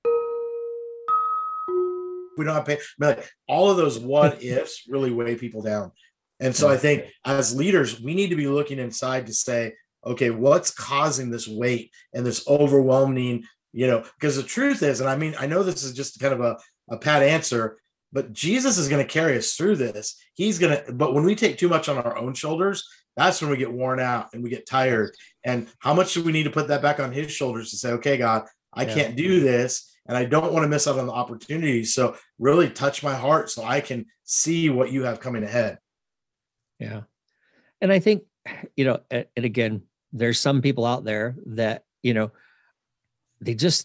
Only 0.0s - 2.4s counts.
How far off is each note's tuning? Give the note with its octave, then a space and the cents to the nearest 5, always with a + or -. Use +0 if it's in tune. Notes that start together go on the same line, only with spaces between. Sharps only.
A#4 +10
D#6 +35
F#4 -35